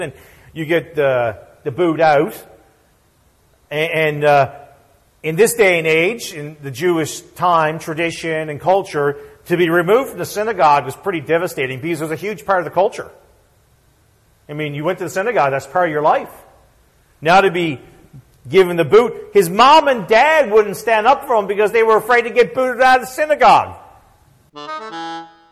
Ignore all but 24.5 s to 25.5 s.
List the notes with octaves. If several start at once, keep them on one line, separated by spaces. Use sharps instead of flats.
D3
D#4
A3
E3